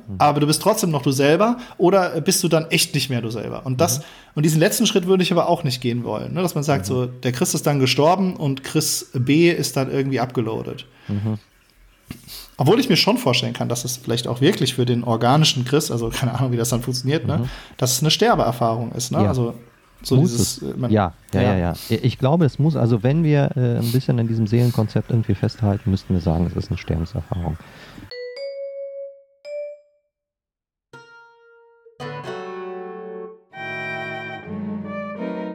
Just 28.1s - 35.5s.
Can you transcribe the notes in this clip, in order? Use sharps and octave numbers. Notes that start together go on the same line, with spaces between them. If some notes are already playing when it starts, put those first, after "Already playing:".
B4
C#5
D5
A#4
A2 D3 B3
F#3 G3 A3 F#4
A2 D#3 E4 F#4 G5 A#6
G2 D#3 F#3 G#3 A3
G#3 D5
F#3 A3 C4 D#4 A#4 B4